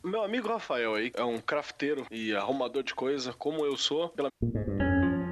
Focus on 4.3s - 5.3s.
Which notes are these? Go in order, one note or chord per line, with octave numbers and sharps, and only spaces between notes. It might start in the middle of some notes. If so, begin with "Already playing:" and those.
A#2
G#2
G2
F2 C#4
F3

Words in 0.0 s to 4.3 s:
Meu amigo Rafael aí é um crafteiro e arrumador de coisa, como eu sou, pela